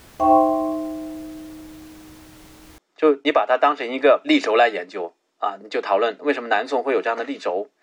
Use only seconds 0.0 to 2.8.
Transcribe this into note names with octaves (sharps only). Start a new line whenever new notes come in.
D#4 C5 E5 G5 C6 C#6